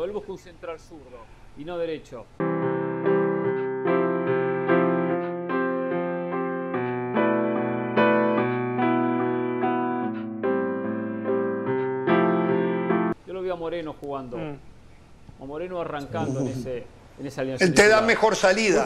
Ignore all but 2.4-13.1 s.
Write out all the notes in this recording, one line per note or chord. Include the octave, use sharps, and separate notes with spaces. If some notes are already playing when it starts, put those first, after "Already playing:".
Already playing: C3 E3 G3 C4
C3
E3 G3 C4
C3
F3 C4 E4 G4
C3
F3 C4 E4 G4
F3
C4 G4 C5
F3
C4 G4 C5
B2
A3 E4 B4 D5
B2
A3 E4 B4 D5
B2
B3 E4
B2
B3 E4
A2
G3 C4
A2
G3 C4
C3
F3 A3 E4 G4
C3
F3 A3 E4 G4